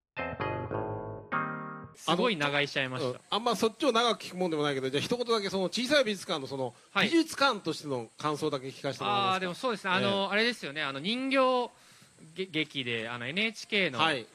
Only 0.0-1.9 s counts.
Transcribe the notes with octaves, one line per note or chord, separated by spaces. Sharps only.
E2 C4 C5 D#5 A5
G1 B2 G#4 D#5
G#1 A2
D#3 G3 A#3 C4 D#4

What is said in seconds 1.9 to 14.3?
すごい長居しちゃいました、うんあんまそっちを長く聞くもんでもないけどじゃあ一言だけその小さい美術館のそのはい。美術館としての感想だけ聞かせてもらえますか。ああでもそうですね。あの、あれですよね。あの人形 げ劇であの NHK の、はい。